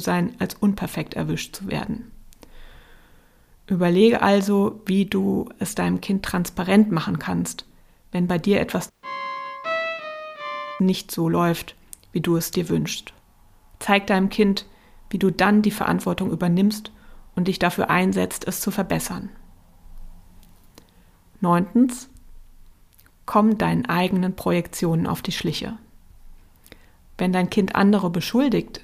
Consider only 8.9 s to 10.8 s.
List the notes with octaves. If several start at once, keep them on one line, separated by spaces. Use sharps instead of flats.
C#5 C6
E5
D#5
D5 C6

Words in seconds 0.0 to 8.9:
sein, als unperfekt erwischt zu werden. Überlege also, wie du es deinem Kind transparent machen kannst, wenn bei dir etwas